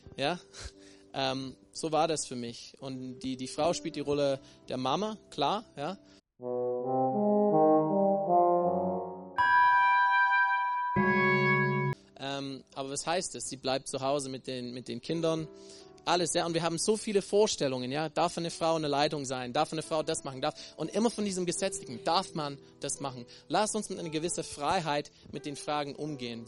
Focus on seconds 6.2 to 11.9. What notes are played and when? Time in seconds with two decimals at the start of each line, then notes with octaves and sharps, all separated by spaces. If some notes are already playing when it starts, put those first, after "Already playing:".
6.42 B2
6.82 C3
7.14 G#3
7.52 D#3
7.89 G3
8.28 F3
8.64 F#2
9.38 G5 B5 G#6
10.96 C#3 G3 G#3 F#4 C#5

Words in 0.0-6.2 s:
Ja, ähm, so war das für mich. Und die, die Frau spielt die Rolle der Mama, klar, ja.